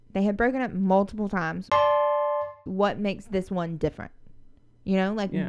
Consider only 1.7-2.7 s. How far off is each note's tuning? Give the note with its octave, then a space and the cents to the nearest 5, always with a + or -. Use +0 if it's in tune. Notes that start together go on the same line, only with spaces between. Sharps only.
D5 +0 A5 -25 C6 +0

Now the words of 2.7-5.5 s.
What makes this one different? You know, like Yeah.